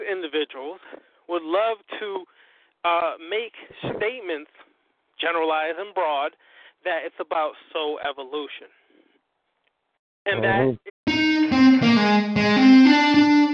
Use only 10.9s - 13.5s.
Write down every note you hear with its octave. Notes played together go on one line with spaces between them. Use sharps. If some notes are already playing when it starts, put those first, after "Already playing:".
D#4
C4
A#3
G#3
G#3
C4
D4
D4